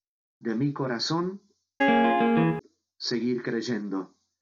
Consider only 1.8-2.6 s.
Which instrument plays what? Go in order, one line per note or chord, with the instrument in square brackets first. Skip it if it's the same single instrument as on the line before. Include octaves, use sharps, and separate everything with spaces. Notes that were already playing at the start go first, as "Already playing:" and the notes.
Already playing: [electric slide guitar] C#4 [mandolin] G#4
[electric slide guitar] A#3
F4
A#3
E3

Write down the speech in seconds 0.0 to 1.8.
de mi corazón